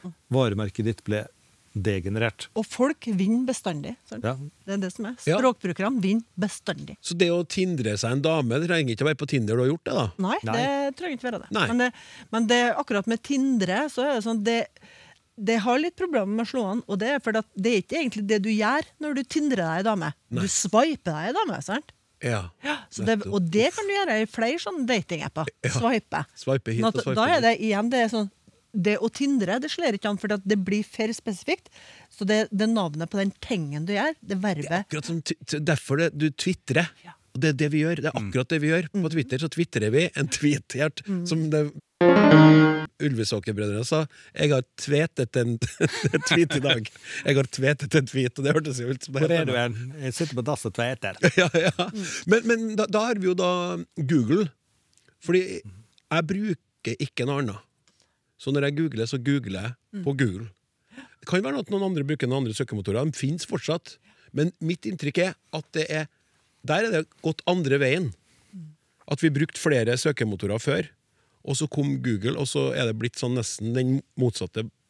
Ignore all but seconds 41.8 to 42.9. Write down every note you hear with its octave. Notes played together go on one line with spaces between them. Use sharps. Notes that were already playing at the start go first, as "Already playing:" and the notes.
F3
C#4
G#3
D4
D#3